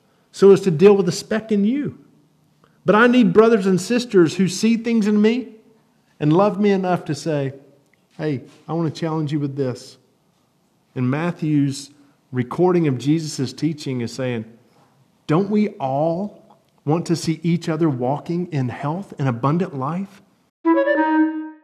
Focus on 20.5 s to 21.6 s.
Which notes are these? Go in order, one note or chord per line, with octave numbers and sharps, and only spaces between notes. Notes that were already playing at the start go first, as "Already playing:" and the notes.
E4
C#5
D5
D#4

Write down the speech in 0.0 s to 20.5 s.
so as to deal with the speck in you. But I need brothers and sisters who see things in me and love me enough to say, hey, I want to challenge you with this. And Matthew's recording of Jesus' teaching is saying, don't we all want to see each other walking in health and abundant life